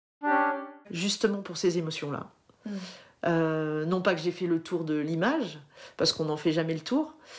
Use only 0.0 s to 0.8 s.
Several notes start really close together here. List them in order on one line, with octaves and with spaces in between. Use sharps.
D4 G4 C#4